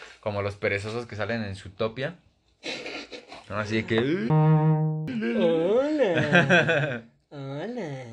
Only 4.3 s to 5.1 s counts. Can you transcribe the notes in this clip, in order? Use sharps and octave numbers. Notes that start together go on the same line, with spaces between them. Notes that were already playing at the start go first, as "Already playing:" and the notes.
Already playing: D#3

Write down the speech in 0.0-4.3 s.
como los perezosos que salen en su topia. Así que...